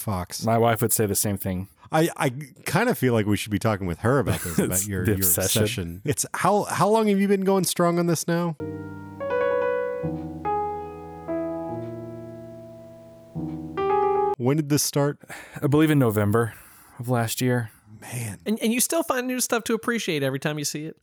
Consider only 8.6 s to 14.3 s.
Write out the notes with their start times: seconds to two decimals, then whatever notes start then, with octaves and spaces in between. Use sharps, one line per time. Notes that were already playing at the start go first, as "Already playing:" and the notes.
Already playing: G2 D#3 A#4
9.20 C#5
9.30 B4
9.41 C#5
9.51 B4
9.62 B4
10.03 E2 D#3
10.45 G#4
11.28 E4
11.69 A#2
13.35 E2 D#3
13.77 G4
13.90 G#4
14.03 G4
14.15 G#4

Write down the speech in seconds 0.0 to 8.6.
Fox. My wife would say the same thing. I, I kind of feel like we should be talking with her about this, about your, your obsession. obsession. It's how how long have you been going strong on this now?